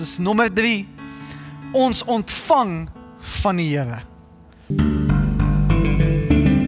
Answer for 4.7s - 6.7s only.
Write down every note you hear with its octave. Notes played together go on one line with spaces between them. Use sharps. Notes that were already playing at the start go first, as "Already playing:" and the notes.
Already playing: D3 G3
D2
G1
G1
G1 E3
D3
D3 E3
D2 A3 D4
G3 C4